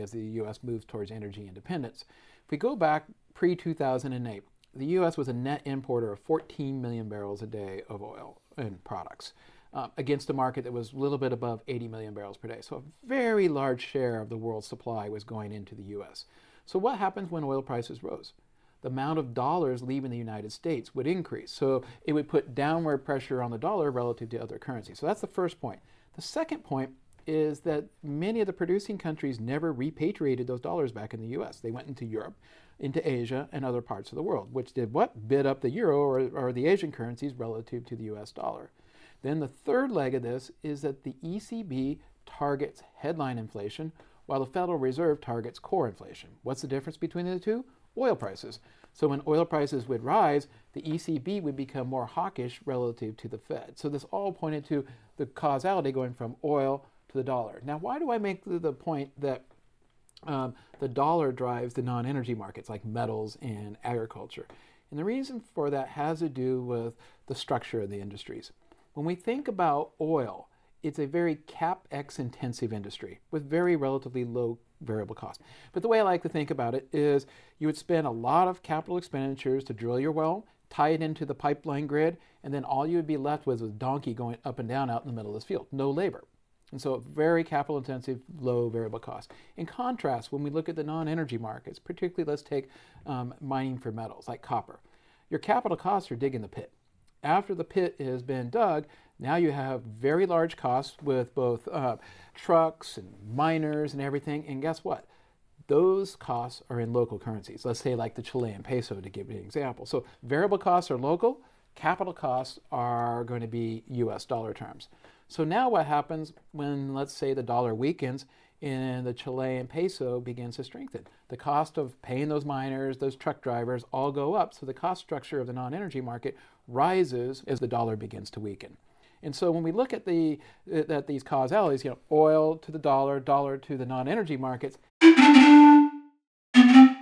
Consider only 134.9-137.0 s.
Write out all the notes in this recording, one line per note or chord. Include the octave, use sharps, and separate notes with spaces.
E4
C4
D4
C4
D4
B3
B3
C4